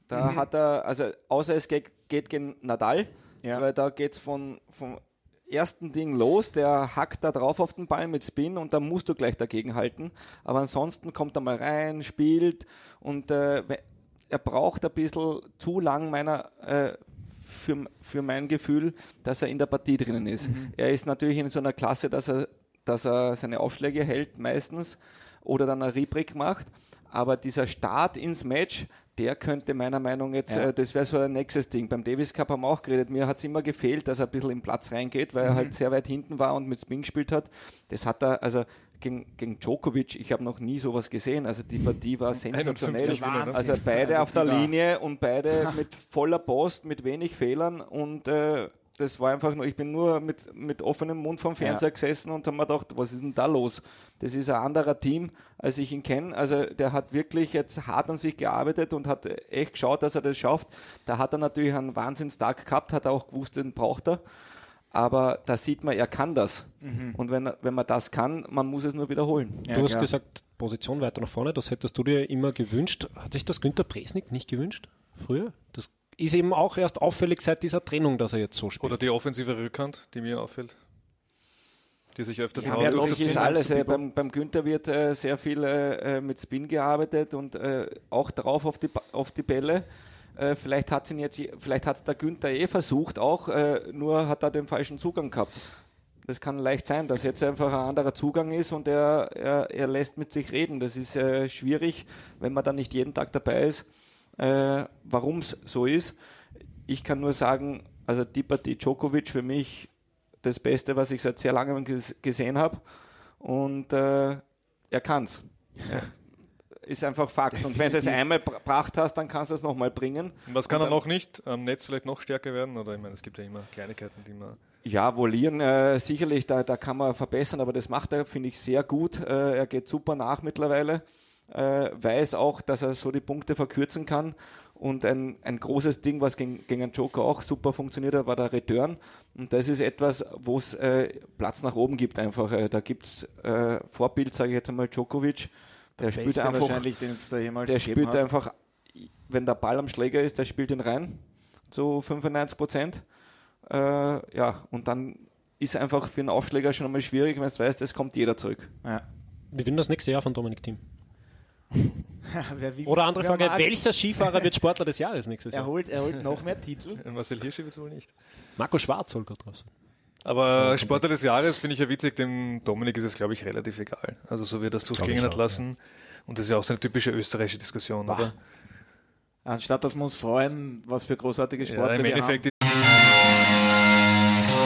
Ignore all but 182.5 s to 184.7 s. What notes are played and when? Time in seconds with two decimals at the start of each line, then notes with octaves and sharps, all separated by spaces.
182.62 C3
182.82 A#2 F5
182.98 A#2
183.04 G#2
183.24 G#2
183.45 G#2
183.66 F5
184.48 C3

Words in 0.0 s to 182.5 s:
Da Mhm. hat er, also außer es geht, geht gegen Nadal, Ja. weil da geht's von, vom ersten Ding los, der hackt da drauf auf den Ball mit Spin und dann musst du gleich dagegen halten. Aber ansonsten kommt er mal rein, spielt und äh, er braucht ein bisschen zu lang meiner äh, für, für mein Gefühl, dass er in der Partie drinnen ist. Er ist natürlich in so einer Klasse, dass er, dass er seine Aufschläge hält meistens oder dann ein Rebreak macht. Aber dieser Start ins Match, der könnte meiner Meinung jetzt, Ja. äh, das wäre so ein nächstes Ding. Beim Davis Cup haben wir auch geredet. Mir hat es immer gefehlt, dass er ein bisschen im Platz reingeht, weil er halt sehr weit hinten war und mit Spin gespielt hat. Das hat er, also gegen, gegen Djokovic, ich habe noch nie sowas gesehen. Also die Partie war sensationell. 51 Winner, ne? Also beide auf der Linie und beide mit voller Post, mit wenig Fehlern und äh, das war einfach nur, ich bin nur mit, mit offenem Mund vom Fernseher Ja. gesessen und habe mir gedacht, was ist denn da los? Das ist ein anderer Team, als ich ihn kenne. Also der hat wirklich jetzt hart an sich gearbeitet und hat echt geschaut, dass er das schafft. Da hat er natürlich einen Wahnsinnstag gehabt, hat er auch gewusst, den braucht er. Aber da sieht man, er kann das. Und wenn, wenn man das kann, man muss es nur wiederholen. Ja, du hast klar. gesagt, Position weiter nach vorne, das hättest du dir immer gewünscht. Hat sich das Günter Presnik nicht gewünscht? Früher? Das ist eben auch erst auffällig seit dieser Trennung, dass er jetzt so spielt. Oder die offensive Rückhand, die mir auffällt. Die sich öfters Ja, trauen, durchzuziehen. ist alles. Äh, beim, beim Günther wird äh, sehr viel äh, äh, mit Spin gearbeitet und äh, auch drauf auf die, auf die Bälle. Äh, vielleicht hat ihn jetzt, vielleicht hat der Günther eh versucht, auch äh, nur hat er den falschen Zugang gehabt. Das kann leicht sein, dass jetzt einfach ein anderer Zugang ist und er, er, er lässt mit sich reden. Das ist äh, schwierig, wenn man dann nicht jeden Tag dabei ist, äh, warum es so ist. Ich kann nur sagen, also die Partie Djokovic für mich das Beste, was ich seit sehr langem ges gesehen habe. Und äh, er kann's. Ist einfach Fakt. Und wenn du es einmal br- gebracht hast, dann kannst du es nochmal bringen. Was kann Und er noch nicht? Am Netz vielleicht noch stärker werden? Oder ich meine, es gibt ja immer Kleinigkeiten, die man. Ja, Volieren, äh, sicherlich, da, da kann man verbessern, aber das macht er, finde ich, sehr gut. Äh, er geht super nach mittlerweile. Äh, weiß auch, dass er so die Punkte verkürzen kann. Und ein, ein großes Ding, was gegen, gegen einen Joker auch super funktioniert hat, war der Return. Und das ist etwas, wo es äh, Platz nach oben gibt einfach. Äh, da gibt's äh, Vorbild, sage ich jetzt einmal, Djokovic. Der spielt Beste einfach wahrscheinlich, den es da jemals der spielt hat. einfach, wenn der Ball am Schläger ist, der spielt ihn rein zu 95 Prozent. Äh, ja, und dann ist einfach für einen Aufschläger schon einmal schwierig, wenn du weißt, es kommt jeder zurück. Ja. Wir gewinnen das nächste Jahr von Dominik Thiem. Wer will, Oder andere wer Frage, mag- welcher Skifahrer wird Sportler des Jahres nächstes Er Jahr? holt, er holt noch mehr Titel. Marcel Hirschi wird wohl nicht. Marco Schwarz soll gerade drauf sein. Aber Sportler des Jahres finde ich ja witzig, dem Dominik ist es, glaube ich, relativ egal. Also so wie er das durchklingen ich hat lassen. Und das ist ja auch so eine typische österreichische Diskussion, oder? Anstatt dass wir uns freuen, was für großartige Ja, Sportler Im wir Endeffekt haben.